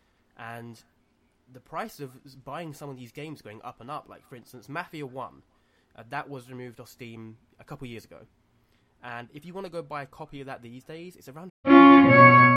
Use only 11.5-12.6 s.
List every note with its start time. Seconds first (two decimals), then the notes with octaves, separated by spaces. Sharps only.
11.66 C#4 F4
12.07 B2 C#5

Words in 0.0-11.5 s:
and the price of buying some of these games going up and up. Like for instance, Mafia One, uh, that was removed off Steam a couple years ago, and if you want to go buy a copy of that these days, it's around